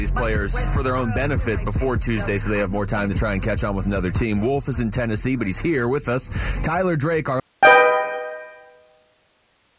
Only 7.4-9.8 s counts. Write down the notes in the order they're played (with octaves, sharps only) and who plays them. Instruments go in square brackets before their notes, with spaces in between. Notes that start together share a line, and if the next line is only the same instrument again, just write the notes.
[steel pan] B4 D#5 G5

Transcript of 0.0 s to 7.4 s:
these players for their own benefit before Tuesday so they have more time to try and catch on with another team. Wolf is in Tennessee, but he's here with us. Tyler Drake, our